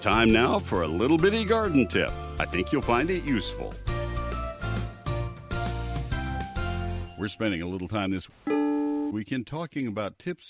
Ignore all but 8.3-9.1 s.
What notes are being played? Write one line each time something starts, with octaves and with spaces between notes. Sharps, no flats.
D4 A4